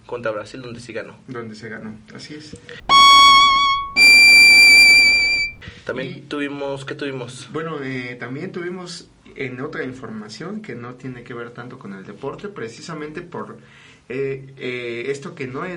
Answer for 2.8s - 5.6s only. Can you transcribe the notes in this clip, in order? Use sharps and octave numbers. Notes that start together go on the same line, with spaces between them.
C#6
D7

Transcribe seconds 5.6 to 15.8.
También Y- tuvimos, ¿qué tuvimos? Bueno, eh, también tuvimos en otra información que no tiene que ver tanto con el deporte, precisamente por eh, eh, esto que no hay